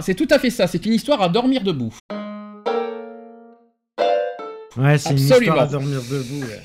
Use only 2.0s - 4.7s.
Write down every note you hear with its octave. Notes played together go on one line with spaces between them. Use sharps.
G#3
A#3 A4 A#4 C#5 G5
B4 C5 D5 E5 F5
A4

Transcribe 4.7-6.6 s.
Ouais, c'est une histoire à dormir debout.